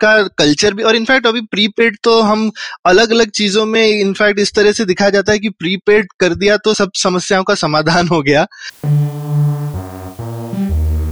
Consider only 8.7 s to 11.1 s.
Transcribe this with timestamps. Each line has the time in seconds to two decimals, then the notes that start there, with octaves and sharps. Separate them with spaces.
8.83 D3
9.74 F#2
10.19 A#2
10.53 G3
10.69 D#2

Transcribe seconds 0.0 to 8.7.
का कल्चर भी और इनफैक्ट अभी प्रीपेड तो हम अलग अलग चीज़ों में इनफैक्ट इस तरह से दिखाया जाता है कि प्रीपेड कर दिया तो सब समस्याओं का समाधान हो गया।